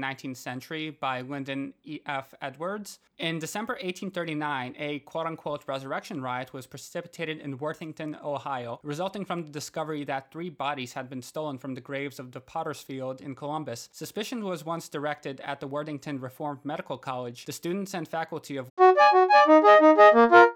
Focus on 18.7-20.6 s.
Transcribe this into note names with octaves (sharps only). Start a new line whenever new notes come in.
F#4
D5 G#5
F#4
D5 G#5
D#4
G#4 D#5
D#4
G#4 D#5
A#3
F4 A#4